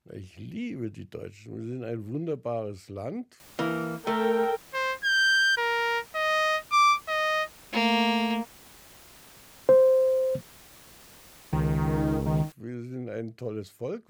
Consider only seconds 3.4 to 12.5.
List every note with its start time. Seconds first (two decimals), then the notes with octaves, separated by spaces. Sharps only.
3.59 E3 A#3
4.07 A3 A4 A#4 G5
4.74 C5
5.04 G6
5.57 A#4
6.15 D#5
6.72 D6
7.09 D#5
7.73 A3 A#3
9.69 C5
11.53 C#2 D#3
12.26 D#3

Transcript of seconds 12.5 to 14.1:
Wir sind ein tolles Volk.